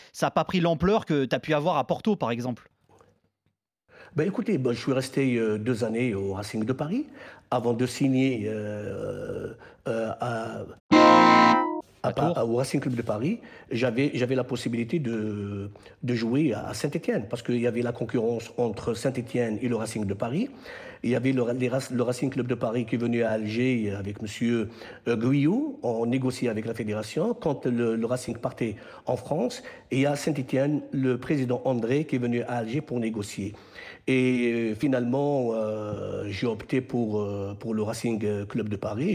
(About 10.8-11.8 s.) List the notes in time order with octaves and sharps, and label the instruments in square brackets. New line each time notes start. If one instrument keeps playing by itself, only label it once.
[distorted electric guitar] A#3 C5 [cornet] C4 [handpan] D#4 F4 [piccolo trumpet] B5